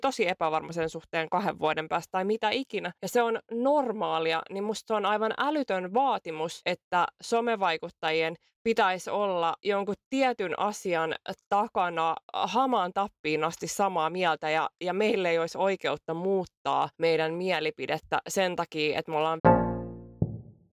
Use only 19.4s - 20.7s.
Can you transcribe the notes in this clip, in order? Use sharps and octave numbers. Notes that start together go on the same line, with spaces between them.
A#1 F3 C#4 A5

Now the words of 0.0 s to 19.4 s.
tosi epävarma sen suhteen kahden vuoden päästä tai mitä ikinä. Ja se on normaalia, niin musta on aivan älytön vaatimus, että somevaikuttajien pitäisi olla jonkun tietyn asian takana hamaan tappiin asti samaa mieltä ja, ja meille ei olisi oikeutta muuttaa meidän mielipidettä sen takia, että me ollaan